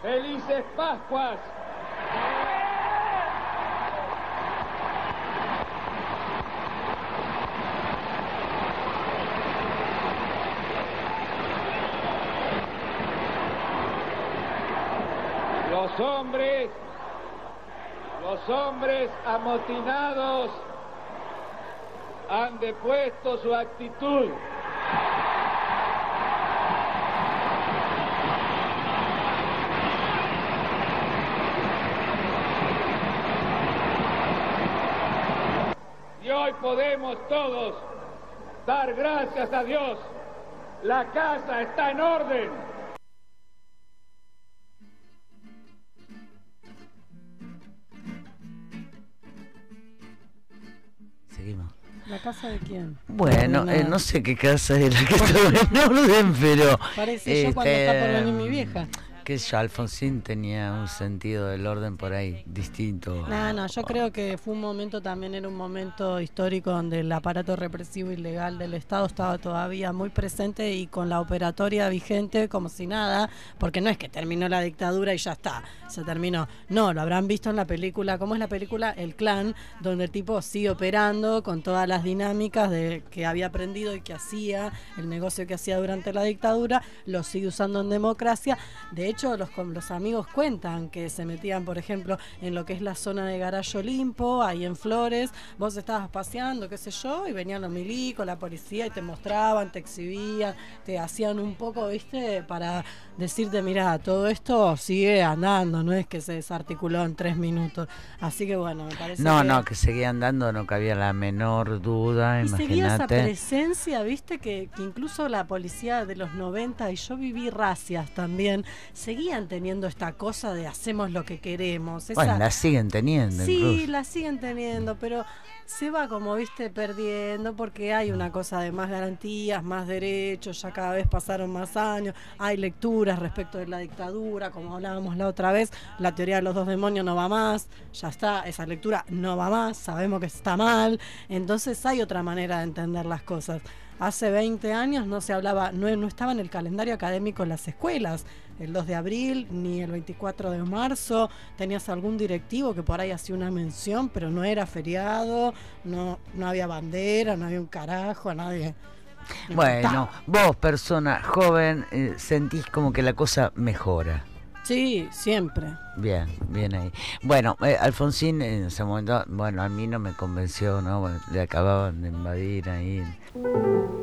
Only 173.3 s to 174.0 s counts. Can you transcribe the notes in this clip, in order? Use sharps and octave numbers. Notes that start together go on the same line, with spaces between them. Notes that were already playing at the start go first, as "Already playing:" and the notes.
B3
B4
A2 A4
G4
F#3 A4